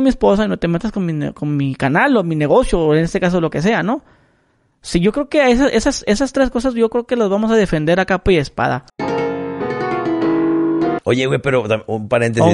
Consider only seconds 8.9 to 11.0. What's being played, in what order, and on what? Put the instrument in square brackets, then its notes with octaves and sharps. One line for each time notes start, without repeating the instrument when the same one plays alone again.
[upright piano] F#2 C#3 F3 [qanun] A4
[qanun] A#4
A4
[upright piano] B2 G#3 B3
[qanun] A4
F#4
F4
E4
[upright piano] D#3 G#3 C#4 [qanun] E4
[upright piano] D#3 G3 B3 [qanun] F4